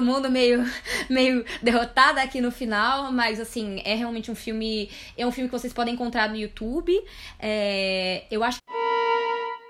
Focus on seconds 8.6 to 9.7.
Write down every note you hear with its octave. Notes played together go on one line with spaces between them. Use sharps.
A#4 B5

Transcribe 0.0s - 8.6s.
mundo meio meio derrotado aqui no final, mas assim, é realmente um filme, é um filme que vocês podem encontrar no YouTube. É... eu acho